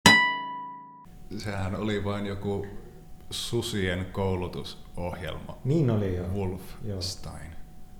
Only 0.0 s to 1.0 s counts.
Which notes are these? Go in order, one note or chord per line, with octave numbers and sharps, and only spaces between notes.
B5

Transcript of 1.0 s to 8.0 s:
Sehän oli vain joku susien koulutusohjelma. Niin oli joo. Wolfstein.